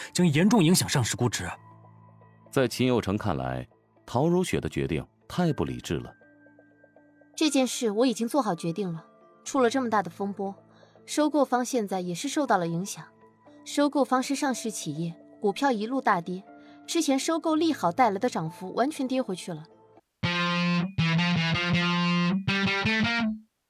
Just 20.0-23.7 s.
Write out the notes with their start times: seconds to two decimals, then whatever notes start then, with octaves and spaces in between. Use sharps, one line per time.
20.25 F3
20.99 E3
21.18 F3
21.37 E3
21.55 F3
21.74 F3
22.48 G3
22.67 G3
22.85 A3
23.04 A#3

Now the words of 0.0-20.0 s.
将严重影响上市估值。在秦佑成看来，陶如雪的决定太不理智了。这件事我已经做好决定了，出了这么大的风波，收购方现在也是受到了影响。收购方是上市企业，股票一路大跌，之前收购利好带来的涨幅完全跌回去了。